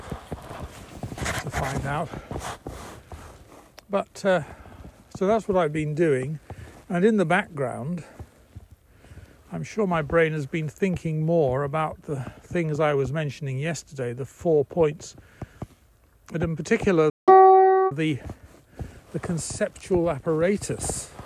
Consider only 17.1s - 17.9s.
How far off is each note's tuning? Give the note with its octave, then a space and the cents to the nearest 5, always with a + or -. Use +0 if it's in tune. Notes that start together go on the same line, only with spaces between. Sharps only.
F#4 +45